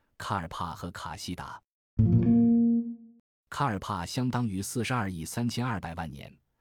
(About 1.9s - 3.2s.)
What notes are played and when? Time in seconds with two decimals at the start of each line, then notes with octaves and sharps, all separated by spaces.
1.99 A2
2.06 F3
2.12 A#2
2.19 F3
2.26 A#3